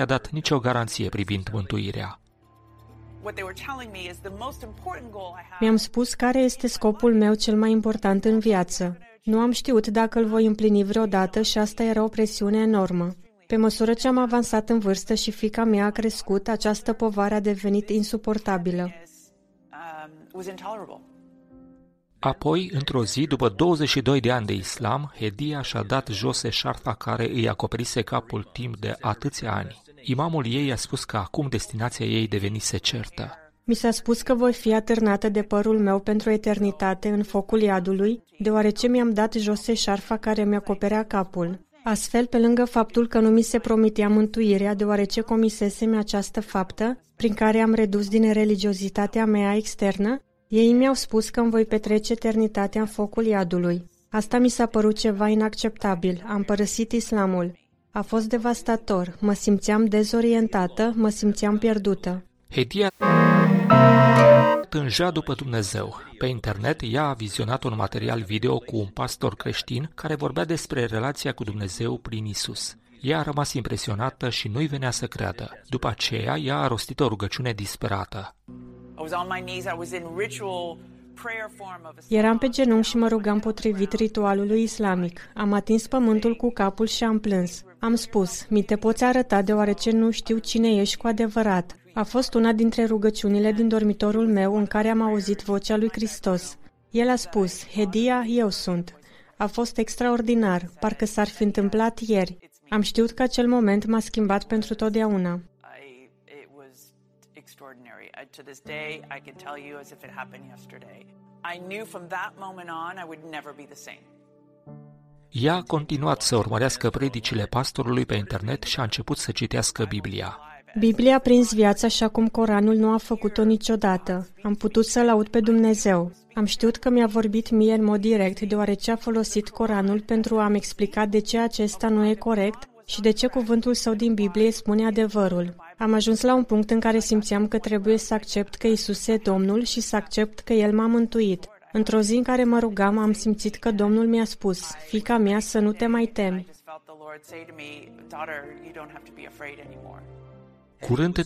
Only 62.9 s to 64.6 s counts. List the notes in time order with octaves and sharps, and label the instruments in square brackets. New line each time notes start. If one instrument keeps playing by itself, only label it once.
[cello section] E3 G3 A#3 [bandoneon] G#4 C5 C#5
[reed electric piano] C3 E5 E6 [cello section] A#3 [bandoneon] C5 A#5 B5
[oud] D#4 D5